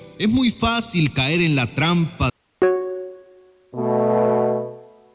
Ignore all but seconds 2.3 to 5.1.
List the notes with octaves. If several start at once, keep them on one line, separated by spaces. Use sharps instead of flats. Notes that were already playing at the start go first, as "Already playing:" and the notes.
F#4 C#5
B2 A3